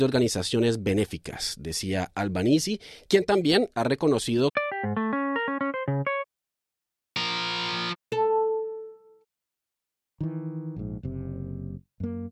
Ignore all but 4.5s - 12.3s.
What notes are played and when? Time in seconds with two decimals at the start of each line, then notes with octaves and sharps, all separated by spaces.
4.57 D5
4.72 G4
4.83 G#2
4.97 A3
5.13 C#4
5.36 A#4
5.48 C#4
5.61 C#4
5.74 C5
5.88 C#3
6.07 C#5
7.17 F3 A#4
8.12 A4
10.21 D#3 E3
10.76 A#1 G#2
11.03 F#1 C3
12.00 F#2 A#3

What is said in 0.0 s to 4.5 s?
de organizaciones benéficas, decía Albanese, quien también ha reconocido